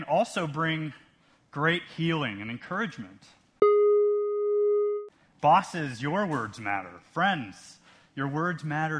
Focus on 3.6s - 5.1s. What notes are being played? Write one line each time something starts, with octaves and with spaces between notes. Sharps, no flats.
G#4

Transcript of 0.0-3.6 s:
also bring great healing and encouragement.